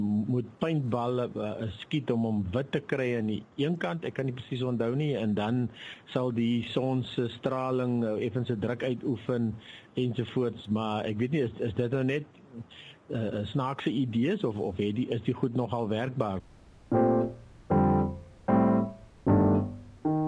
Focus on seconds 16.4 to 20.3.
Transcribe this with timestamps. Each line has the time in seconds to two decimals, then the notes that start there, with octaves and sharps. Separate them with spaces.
16.92 A#2 A3 C4 G4 C5
17.70 F2 D3 G3 C4
18.48 A2 G3 C4
19.27 G1 G2 D#3 A3 D4
20.05 D#3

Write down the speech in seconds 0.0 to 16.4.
moet paintballe uh, skiet om hom wit te kry aan die een kant. Ek kan nie presies onthou nie. En dan sal die son se straling uh, effens 'n druk uitoefen ensovoorts maar ek weet nie is, is dit nou net uh, snaakse idees of of het die is die goed nogal werkbaar?